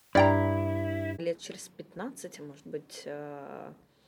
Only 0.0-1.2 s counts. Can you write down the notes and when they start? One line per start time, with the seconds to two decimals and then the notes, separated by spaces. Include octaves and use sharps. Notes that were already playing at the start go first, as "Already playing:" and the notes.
0.15 G2 E4 D5 G5 A#5